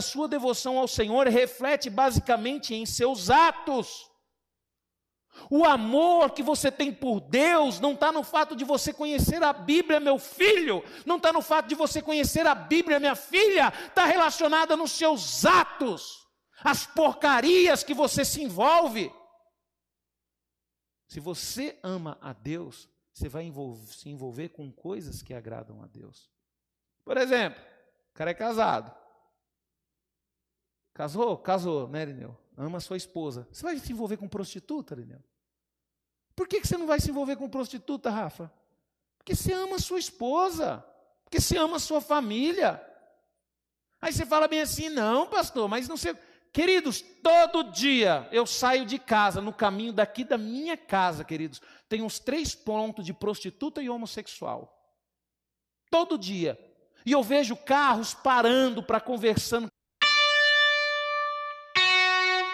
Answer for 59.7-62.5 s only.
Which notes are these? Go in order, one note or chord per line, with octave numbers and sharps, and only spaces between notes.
D5
F#4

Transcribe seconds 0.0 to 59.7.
sua devoção ao Senhor reflete basicamente em seus atos. O amor que você tem por Deus não está no fato de você conhecer a Bíblia, meu filho, não está no fato de você conhecer a Bíblia, minha filha, está relacionada nos seus atos, as porcarias que você se envolve. Se você ama a Deus, você vai envolver, se envolver com coisas que agradam a Deus. Por exemplo, o cara é casado. Casou? Casou, né, Irineu? Ama sua esposa. Você vai se envolver com prostituta, Daniel? Por que você não vai se envolver com prostituta, Rafa? Porque você ama sua esposa. Porque você ama sua família. Aí você fala bem assim, não, pastor, mas não sei. Queridos, todo dia eu saio de casa, no caminho daqui da minha casa, queridos, tem uns três pontos de prostituta e homossexual. Todo dia. E eu vejo carros parando para conversando,